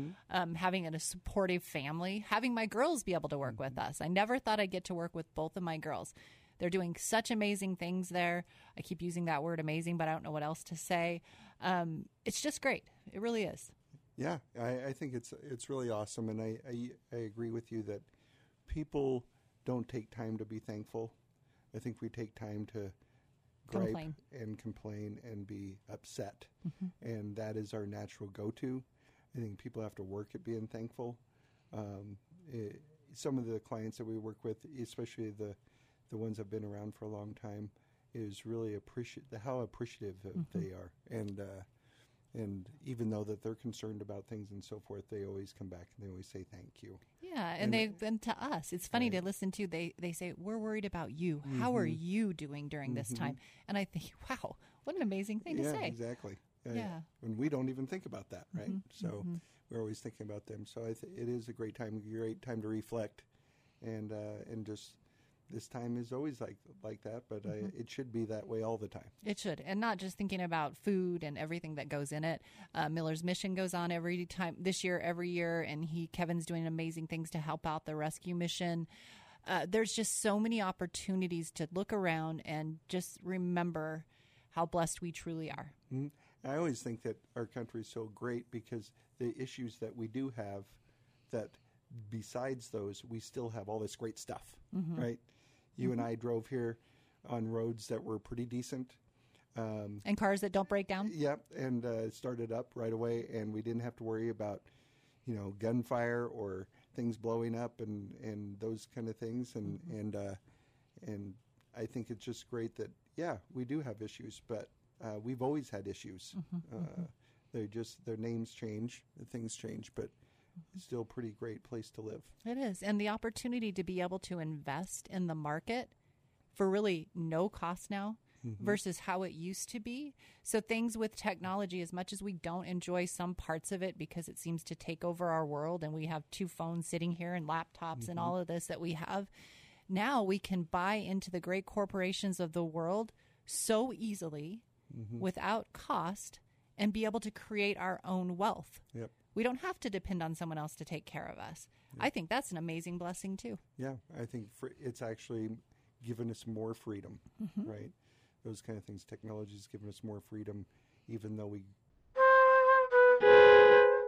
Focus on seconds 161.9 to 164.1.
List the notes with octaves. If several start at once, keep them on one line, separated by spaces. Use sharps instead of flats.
C5
B4
G#4 B4 C5